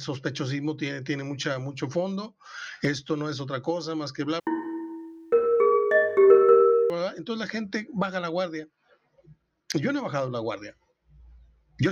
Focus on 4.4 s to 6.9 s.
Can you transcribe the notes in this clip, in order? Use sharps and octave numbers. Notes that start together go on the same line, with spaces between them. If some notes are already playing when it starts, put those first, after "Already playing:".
E4
A#4
G#4
D#5
G4
A#4
A#4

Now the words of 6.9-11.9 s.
bla, bla. Entonces la gente baja la guardia. Yo no he bajado la guardia. Yo